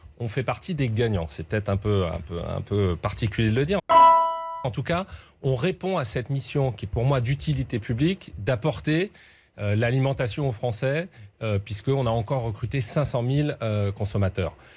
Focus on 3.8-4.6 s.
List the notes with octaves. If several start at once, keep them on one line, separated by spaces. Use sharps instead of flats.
E5 B5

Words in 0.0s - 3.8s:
on fait partie des gagnants. C'est peut-être un peu, un, peu, un peu particulier de le dire.